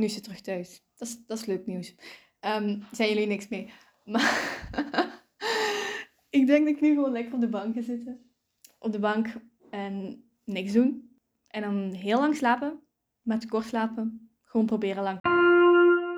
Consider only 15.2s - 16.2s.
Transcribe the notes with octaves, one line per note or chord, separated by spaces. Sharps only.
F4